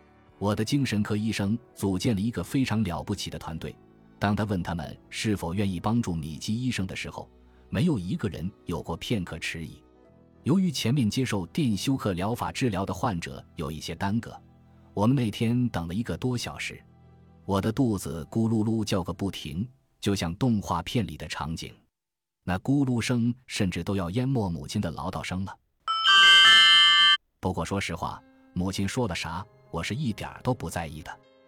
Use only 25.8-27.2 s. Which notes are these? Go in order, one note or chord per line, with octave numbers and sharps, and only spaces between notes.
E6
D6 G6 F#7 G7
G6 C7 G7
E6 A6 C7 F#7 G7
G7
G7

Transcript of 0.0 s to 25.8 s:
我的精神科医生组建了一个非常了不起的团队。当他问他们是否愿意帮助米基医生的时候，没有一个人有过片刻迟疑。由于前面接受电休克疗法治疗的患者有一些耽搁，我们那天等了一个多小时。我的肚子咕噜噜叫个不停，就像动画片里的场景。那咕噜声甚至都要淹没母亲的唠叨声了。